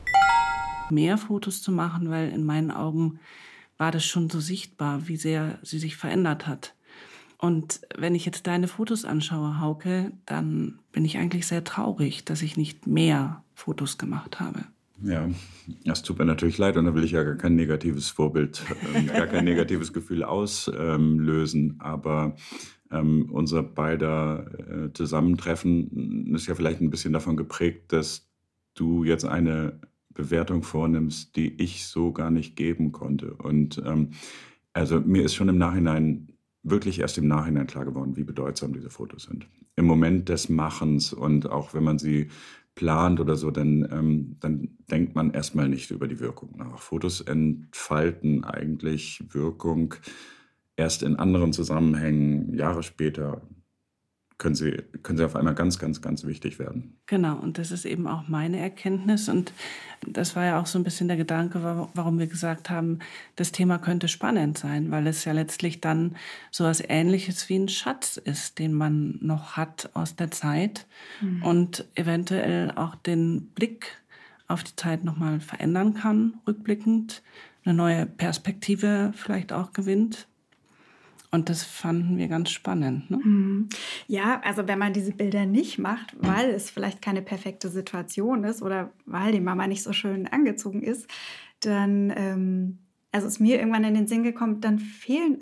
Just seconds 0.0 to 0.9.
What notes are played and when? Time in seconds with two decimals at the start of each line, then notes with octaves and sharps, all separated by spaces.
0.07 B6
0.14 G5
0.22 F6
0.29 A#5